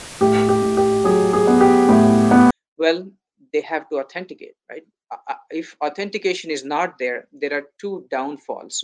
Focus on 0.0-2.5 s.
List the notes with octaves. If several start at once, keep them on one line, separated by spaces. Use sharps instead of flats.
A2 G4
G4
A2
G4
F#3 G#4
G#4
B3
G4
A2
B3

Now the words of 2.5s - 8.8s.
well, they have to authenticate, right? Uh, uh, if authentication is not there, there are two downfalls.